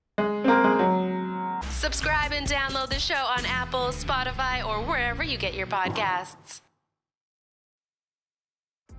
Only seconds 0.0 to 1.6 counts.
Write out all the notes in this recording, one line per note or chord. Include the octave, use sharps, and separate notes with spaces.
G#3
C4
A#3
G#3
F#3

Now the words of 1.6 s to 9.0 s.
Subscribe and download the show on Apple, Spotify, or wherever you get your podcasts.